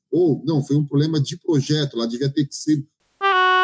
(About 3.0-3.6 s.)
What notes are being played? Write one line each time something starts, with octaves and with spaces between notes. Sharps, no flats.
G4
F#4